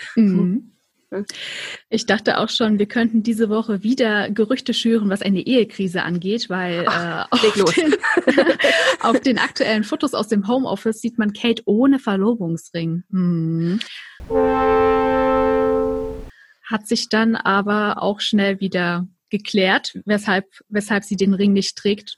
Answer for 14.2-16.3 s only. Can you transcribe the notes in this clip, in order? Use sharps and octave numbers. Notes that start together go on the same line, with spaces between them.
C4 A4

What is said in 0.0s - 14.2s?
Mhm. Ich dachte auch schon, wir könnten diese Woche wieder Gerüchte schüren, was eine Ehekrise angeht, weil Ach, äh, auf, den, auf, den, aktuellen Fotos aus dem Homeoffice sieht man Kate ohne Verlobungsring. Hm.